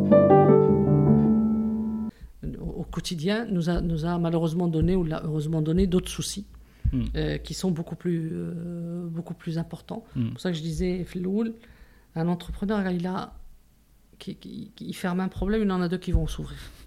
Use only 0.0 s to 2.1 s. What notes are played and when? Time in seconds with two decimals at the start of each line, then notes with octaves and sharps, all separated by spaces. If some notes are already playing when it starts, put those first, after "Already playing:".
Already playing: G1
0.11 G1 D5
0.30 D3 G4
0.44 G4
0.48 G3 A4
0.68 E1
0.87 D3
1.06 D2
1.25 D2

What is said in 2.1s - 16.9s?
au, au quotidien nous a, nous a malheureusement donné, ou l'a heureusement donné, d'autres soucis. Mm. euh, qui sont beaucoup plus, euh, beaucoup plus importants. Mm. C'est pour ça que je disais, Filoul, un entrepreneur, il a, qui, qui- qui ferme un problème, il en a deux qui vont s'ouvrir.